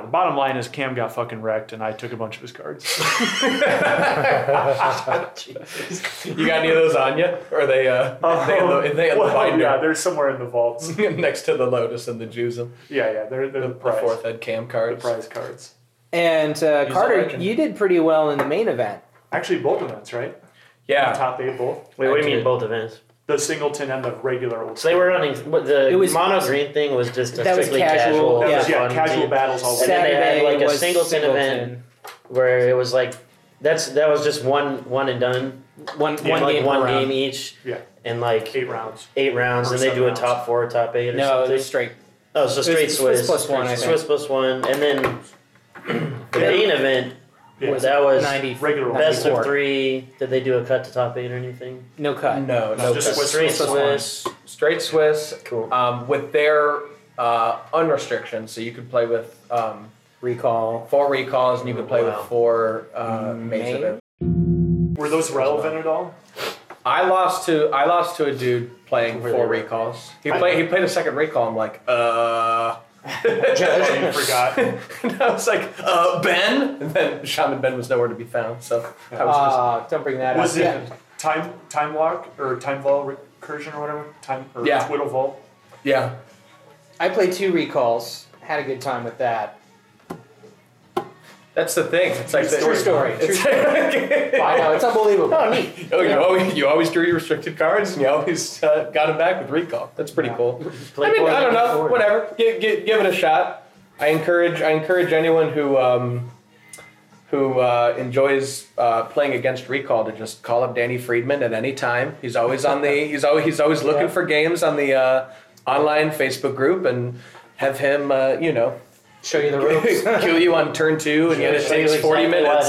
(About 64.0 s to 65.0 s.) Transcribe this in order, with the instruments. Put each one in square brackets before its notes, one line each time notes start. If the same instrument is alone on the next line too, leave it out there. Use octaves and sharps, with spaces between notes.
[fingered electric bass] D1 G#1 E2 F3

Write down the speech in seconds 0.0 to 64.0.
The bottom line is Cam got fucking wrecked, and I took a bunch of his cards. You got any of those on you? Or are they, uh, they in the, are they in the binder yeah, they're somewhere in the vaults. next to the lotus and the Juzam? Yeah, yeah, they're they're The, the, the fourth ed cam cards. the prize cards. And uh, Carter, you did pretty well in the main event. Actually, both events, right? Yeah. Top eight, both. Wait, what do you mean both events? The singleton and the regular old. So they were running. What the It was- mono green thing was just a That was casual, casual. That yeah. was, yeah, casual team. battles all And then they had, like, a was singleton event. where it was like that's that was just one one and done. One, Yeah, one like game one per round. game each, Yeah, and like eight rounds. eight rounds, and they seven do a rounds. top four, top eight, or No, something. they're straight. Oh, so straight Swiss- Swiss, Swiss plus one, I Swiss plus one, and then the main event Yeah. that was 90, Regular old. best 94. of three. Did they do a cut to top eight or anything? No cut. No, no. No, just cut. Swiss straight plus Swiss. Straight Swiss. Cool. Um, with their uh, unrestrictions, so you could play with um, Recall. four recalls and you could play Wow. with four uh, main Main?